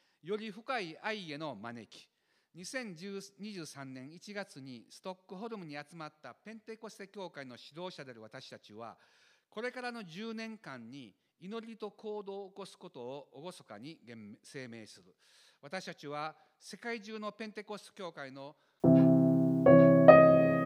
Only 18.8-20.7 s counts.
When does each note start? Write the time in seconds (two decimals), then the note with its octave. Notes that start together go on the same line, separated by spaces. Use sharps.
18.84 C3 E3
19.66 C3 E3 C#5
20.08 D#5